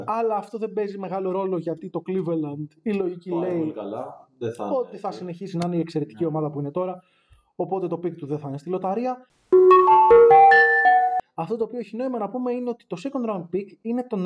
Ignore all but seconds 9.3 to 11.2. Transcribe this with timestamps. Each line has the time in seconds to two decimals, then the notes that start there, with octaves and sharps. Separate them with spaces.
9.53 F#4
9.71 C#6
9.87 A5
10.11 A#4
10.31 G5
10.51 A6
10.85 F#5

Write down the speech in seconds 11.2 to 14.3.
Αυτό το οποίο έχει νόημα να πούμε είναι ότι το second round pick είναι των